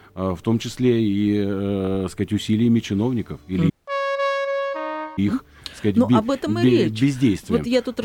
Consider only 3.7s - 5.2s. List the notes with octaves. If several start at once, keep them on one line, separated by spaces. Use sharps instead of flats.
C#5
C#5
C#5
D#4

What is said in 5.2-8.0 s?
их, сказать, Ну, об этом и речь. бездействием. Вот я тут Вот.